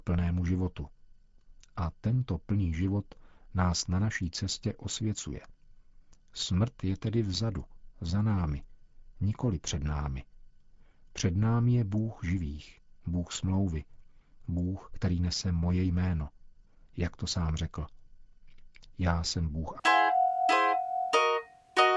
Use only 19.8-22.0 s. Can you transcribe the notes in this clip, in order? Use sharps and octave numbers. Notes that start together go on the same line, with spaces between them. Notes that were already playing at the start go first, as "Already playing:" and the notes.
E4 G#4 C5 F#5
F5
F#5
E4 G#4 C5
F#4 A#4 D#5
F#4 A#4 D#5 F#5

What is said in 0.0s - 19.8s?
plnému životu. A tento plný život nás na naší cestě osvěcuje. Smrt je tedy vzadu, za námi, nikoli před námi. Před námi je Bůh živých, Bůh smlouvy, Bůh, který nese moje jméno, jak to sám řekl. Já jsem Bůh